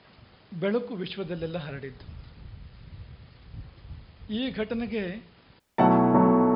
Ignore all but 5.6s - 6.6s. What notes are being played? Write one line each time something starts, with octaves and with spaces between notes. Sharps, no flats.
B1 B2 F#3 A3 E4 F#5 A5
B1 B2 F#3 A3 E4